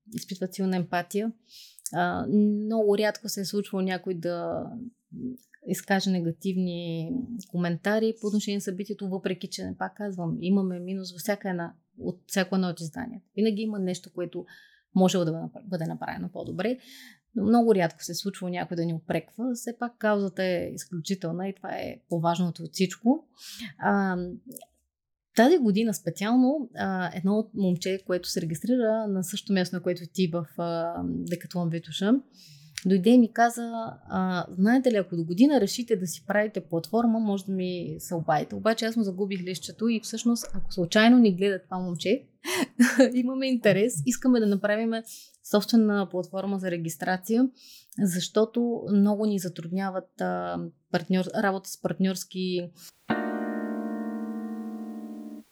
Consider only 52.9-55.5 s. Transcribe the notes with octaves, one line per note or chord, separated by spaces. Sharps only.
A3 A#3 D4 D#4 F4 F#4